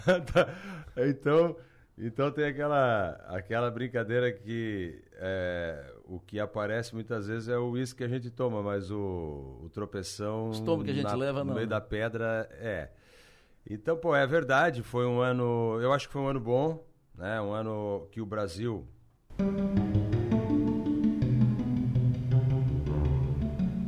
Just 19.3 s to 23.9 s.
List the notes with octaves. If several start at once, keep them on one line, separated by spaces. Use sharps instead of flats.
G3
G3
G#2
G#2
A#2
A3
D4
A3
D4
A3
B2
G#3
B3
B2
B2
B2
C3
C3
D2
D2
C3
D2
A3
F#3